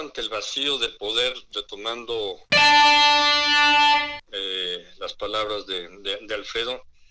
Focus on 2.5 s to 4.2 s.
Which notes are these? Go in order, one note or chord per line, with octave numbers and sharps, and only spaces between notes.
D5 A5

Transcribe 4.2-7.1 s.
eh, las palabras de, Alfredo,